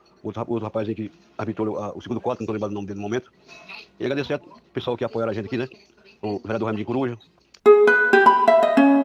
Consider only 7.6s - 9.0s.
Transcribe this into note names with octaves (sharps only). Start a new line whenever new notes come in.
G#4
B4
G4
B5
E5
D#5
C#4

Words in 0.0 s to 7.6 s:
outro, outro rapaz que arbitrou o segundo quarto, não estou lembrando o nome dele no momento. E agradecer ao pessoal que apoiaram a gente aqui, né? O vereador Raimundo de Coruja,